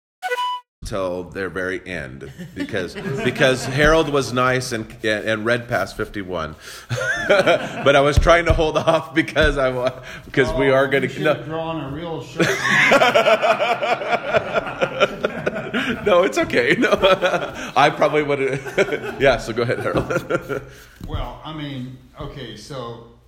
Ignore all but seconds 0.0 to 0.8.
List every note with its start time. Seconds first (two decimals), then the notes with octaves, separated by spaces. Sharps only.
0.23 F#5
0.30 B4
0.36 B5